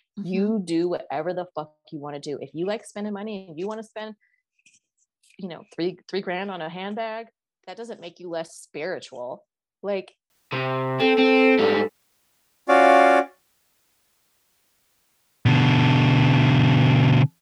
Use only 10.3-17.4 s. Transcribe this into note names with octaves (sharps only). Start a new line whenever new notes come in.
C3
C4 A4
C4
G#2 G3
C#4 F4 F#4 D5 F5
B2 D3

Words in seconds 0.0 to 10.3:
Mhm. You do whatever the fuck you want to do. If you like spending money and you want to spend, you know, three, three grand on a handbag, that doesn't make you less spiritual. Like